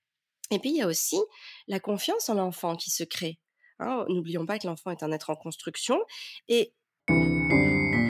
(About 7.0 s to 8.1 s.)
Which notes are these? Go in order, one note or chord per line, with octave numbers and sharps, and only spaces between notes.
D2 C3 E3 C#7
F#2 D3 G3 C4 C7
A#2 B6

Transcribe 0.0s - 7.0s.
Et puis il y a aussi la confiance en l'enfant qui se crée. Hein. N'oublions pas que l'enfant est un être en construction et